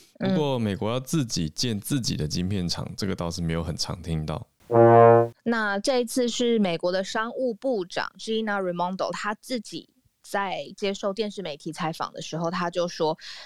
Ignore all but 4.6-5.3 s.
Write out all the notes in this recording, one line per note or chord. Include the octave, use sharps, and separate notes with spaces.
A#2